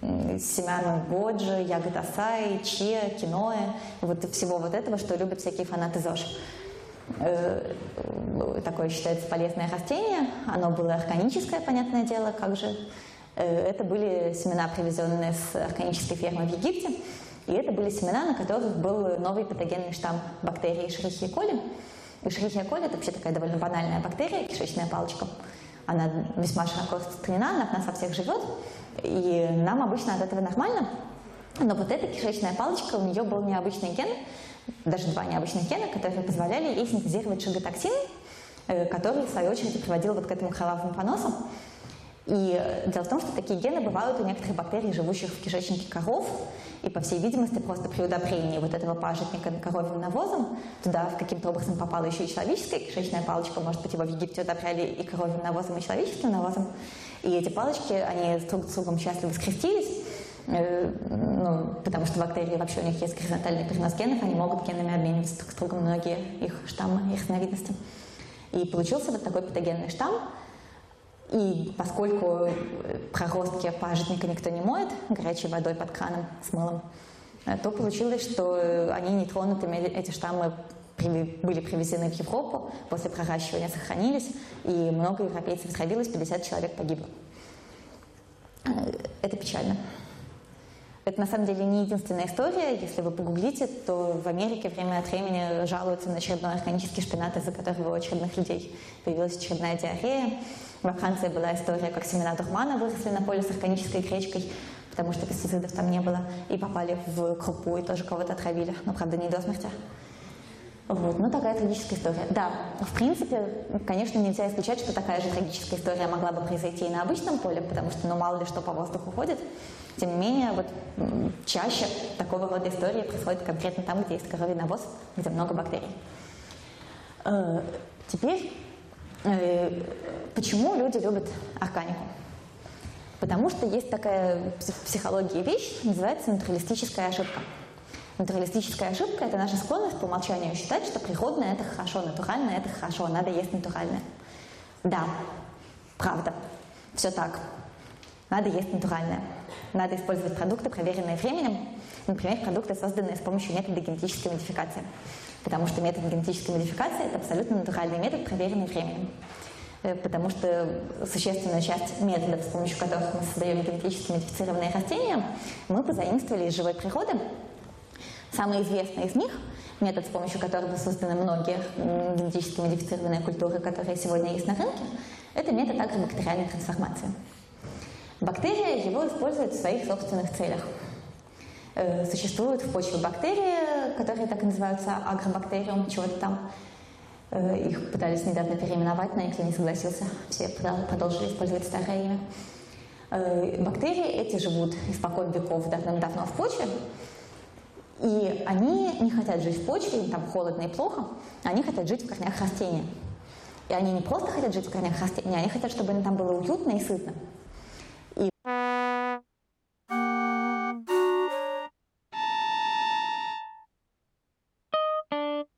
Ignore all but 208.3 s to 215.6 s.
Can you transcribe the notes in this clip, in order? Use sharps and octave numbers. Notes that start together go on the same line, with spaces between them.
B3
A#3 G4 F#5
D4 F#4 A#5
C#5
A5 A#5
D#5
D4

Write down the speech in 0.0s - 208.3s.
э, семян годжи, ягод асаи, чиа, киноэ, вот всего вот этого, что любят всякие фанаты ЗОЖ. Э, такое считается полезное растение, оно было органическое, понятное дело, как же Э, это были семена, привезенные с органической фермы в Египте. И это были семена, на которых был новый патогенный штамм бактерии Шрихия коли. И Шрихия коли– это вообще такая довольно банальная бактерия, кишечная палочка. Она весьма широко распространена, она от нас во всех живет, и нам обычно от этого нормально. Но вот эта кишечная палочка, у нее был необычный ген, даже два необычных гена, которые позволяли ей синтезировать шиготоксин, э, который, в свою очередь, приводил вот к этому кровавому поносу. И дело в том, что такие гены бывают у некоторых бактерий, живущих в кишечнике коров, и, по всей видимости, просто при удобрении вот этого пажитника коровьим навозом туда каким-то образом попала еще и человеческая кишечная палочка, может быть, его в Египте удобряли и коровьим навозом, и человеческим навозом. И эти палочки, они друг с другом счастливо скрестились, э, ну, потому что бактерии вообще у них есть горизонтальный перенос генов, они могут генами обмениваться друг с другом многие их штаммы, их разновидности. И получился вот такой патогенный штамм, и поскольку проростки пажитника никто не моет горячей водой под краном с мылом, э, то получилось, что они нетронутыми, эти штаммы были привезены в Европу, после проращивания сохранились, и много европейцев сходилось, 50 человек погибло. Э, это печально. Это на самом деле не единственная история. Если вы погуглите, то в Америке время от времени жалуются на очередной органический шпинат, из-за которого у очередных людей появилась очередная диарея. Во Франции была история, как семена дурмана выросли на поле с органической гречкой, потому что пестицидов там не было, и попали в крупу, и тоже кого-то отравили, но, правда, не до смерти. Вот, ну такая трагическая история. Да, в принципе, конечно, нельзя исключать, что такая же трагическая история могла бы произойти и на обычном поле, потому что, ну, мало ли что по воздуху ходит. Тем не менее, вот чаще такого рода истории происходят конкретно там, где есть коровий навоз, где много бактерий. Э, теперь, э, почему люди любят органику? Потому что есть такая в психологии вещь, называется натуралистическая ошибка. Натуралистическая ошибка– это наша склонность по умолчанию считать, что природное– это хорошо, натуральное– это хорошо, надо есть натуральное. Да, правда, все так. Надо есть натуральное. Надо использовать продукты, проверенные временем, например, продукты, созданные с помощью метода генетической модификации. Потому что метод генетической модификации– это абсолютно натуральный метод, проверенный временем. Э, потому что существенная часть методов, с помощью которых мы создаем генетически модифицированные растения, мы позаимствовали из живой природы, Самый известный из них, метод, с помощью которого созданы многие генетически модифицированные культуры, которые сегодня есть на рынке, это метод агробактериальной трансформации. Бактерия его использует в своих собственных целях. Э, существуют в почве бактерии, которые так и называются агробактериум, чего-то там. Э, их пытались недавно переименовать, но никто не согласился. Все продолжили использовать старое имя. Э, бактерии эти живут испокон веков давным-давно в почве, и они не хотят жить в почве, им там холодно и плохо, они хотят жить в корнях растения. И они не просто хотят жить в корнях растения, они хотят, чтобы им там было уютно и сытно. И